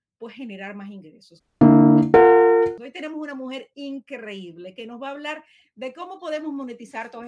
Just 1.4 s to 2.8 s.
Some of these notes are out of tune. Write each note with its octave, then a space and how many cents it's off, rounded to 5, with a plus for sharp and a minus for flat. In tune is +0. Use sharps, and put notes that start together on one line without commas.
D3 +0 A#3 -25 E4 -35
F4 +0 A#4 -40 F#5 -5